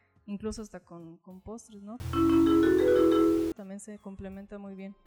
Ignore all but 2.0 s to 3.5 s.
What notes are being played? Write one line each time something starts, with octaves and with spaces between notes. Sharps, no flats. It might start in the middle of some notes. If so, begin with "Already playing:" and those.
Already playing: E2 B2
C#4 E4
C#4 E4
E4 G#4
F#4 A4
G#4 B4
F#4
E4 G#4
E4 G#4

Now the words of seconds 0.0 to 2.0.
incluso hasta con, con postres, ¿no?